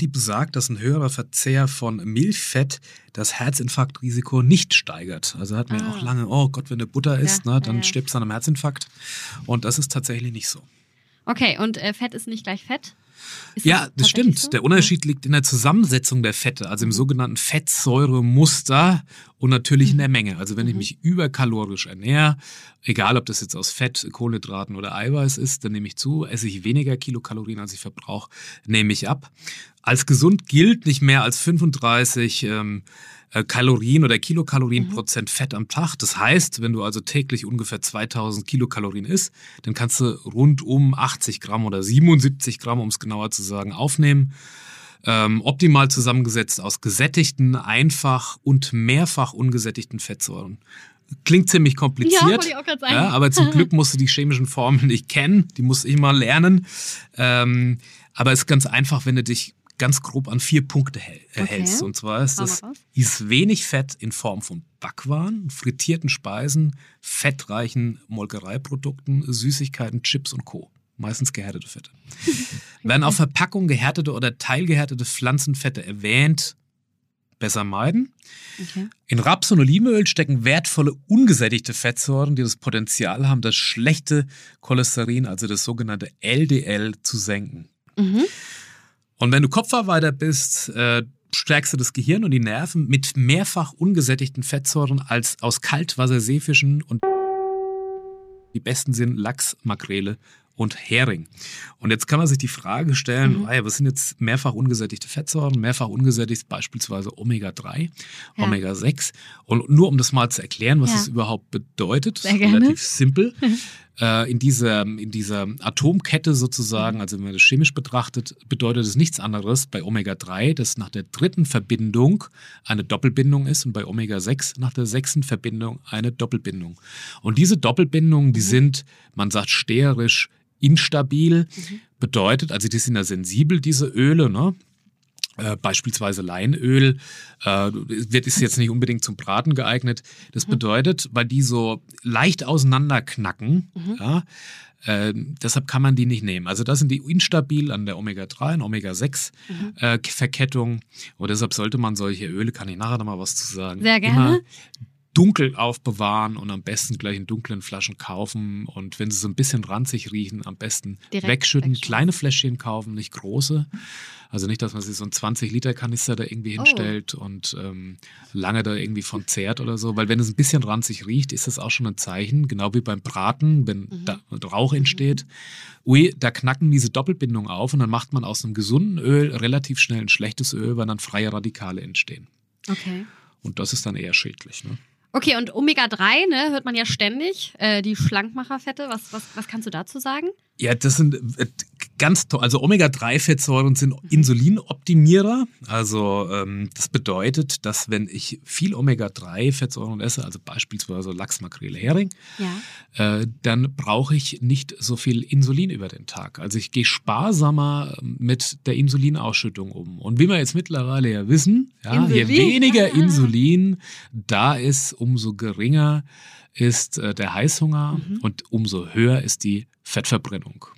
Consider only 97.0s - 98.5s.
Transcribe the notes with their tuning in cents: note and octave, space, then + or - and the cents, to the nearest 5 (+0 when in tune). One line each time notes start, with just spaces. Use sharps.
G4 -40